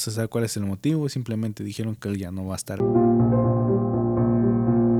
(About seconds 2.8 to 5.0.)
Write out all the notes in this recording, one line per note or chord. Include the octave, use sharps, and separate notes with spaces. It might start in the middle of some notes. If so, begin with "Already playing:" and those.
Already playing: A#1 A#2 G3 F4 G4
A#2 F4
A#1
C5
A#1
G3
A#1
A#1
G3
A#2